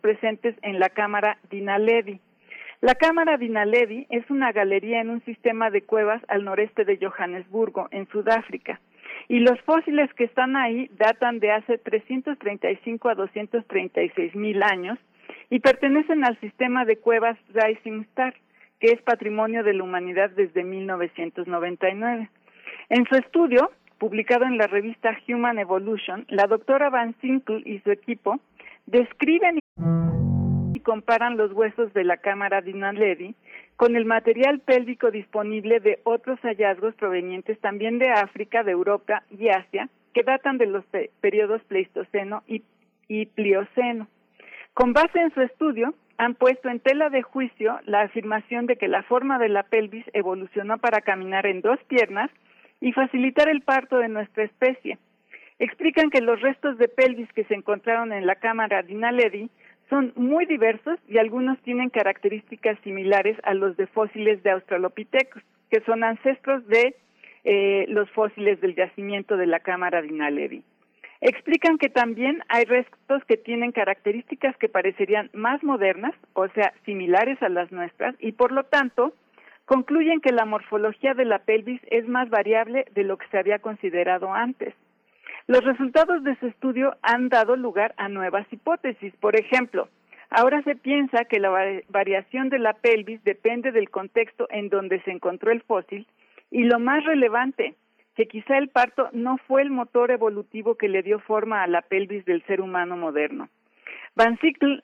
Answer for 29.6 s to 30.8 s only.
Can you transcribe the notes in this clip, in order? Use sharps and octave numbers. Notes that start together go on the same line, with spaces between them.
E3
F#1